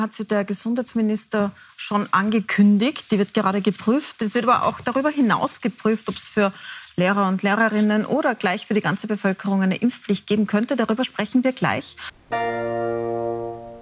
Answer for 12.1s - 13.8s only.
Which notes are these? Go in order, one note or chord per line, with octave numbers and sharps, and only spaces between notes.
A#2 A#4 D5 F5